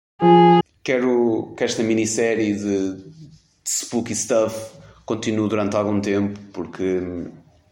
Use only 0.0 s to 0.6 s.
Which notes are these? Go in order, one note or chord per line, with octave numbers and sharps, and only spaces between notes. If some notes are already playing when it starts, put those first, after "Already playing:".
F3 G#4